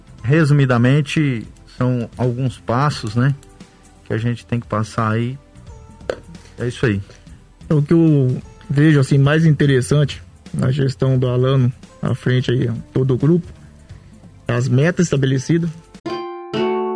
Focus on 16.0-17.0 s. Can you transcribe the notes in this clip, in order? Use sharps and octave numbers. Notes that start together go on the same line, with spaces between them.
F4 G5
A3 F#4